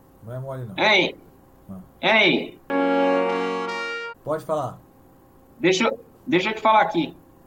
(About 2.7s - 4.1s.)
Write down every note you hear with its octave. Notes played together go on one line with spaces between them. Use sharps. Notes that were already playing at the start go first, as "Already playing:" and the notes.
Already playing: A#2 F#3 A#3 C#4
C#4
A#4